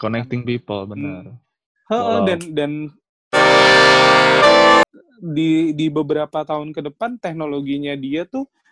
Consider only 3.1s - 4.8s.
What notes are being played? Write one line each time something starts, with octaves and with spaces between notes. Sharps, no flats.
C3 D#3 G3 A#3 D5
E3 A3 C4 D5